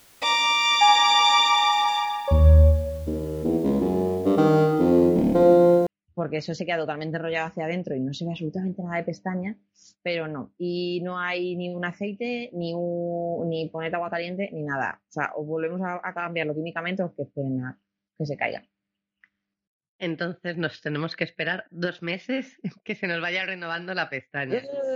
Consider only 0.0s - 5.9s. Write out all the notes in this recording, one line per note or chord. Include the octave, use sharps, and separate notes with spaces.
A#5 D6
G#5
D#2 C#5
D#2
E2
C#2
F#2
G2
D#3
F2
D1
F3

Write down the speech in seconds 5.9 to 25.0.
porque eso se queda totalmente enrollado hacia adentro y no se ve absolutamente nada de pestaña, pero no. Y no hay ni un aceite, ni, un, ni poner agua caliente, ni nada. O sea, o volvemos a, cambiarlo químicamente o que esperen a que se caiga. Entonces nos tenemos que esperar dos meses que se nos vaya renovando la pestaña. Eh,